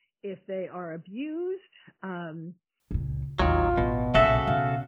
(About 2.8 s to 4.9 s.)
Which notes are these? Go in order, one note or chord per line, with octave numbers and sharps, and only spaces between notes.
C#2 A#2
A1 D#2 D#3 F#3 F4
A1 B2
B1 A#2 C#3 F#4 A4 E5
B2 D#3 F5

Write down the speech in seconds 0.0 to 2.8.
if they are abused, um,